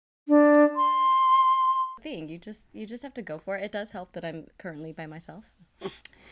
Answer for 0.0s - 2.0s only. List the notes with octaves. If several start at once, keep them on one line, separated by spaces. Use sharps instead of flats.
D4
C6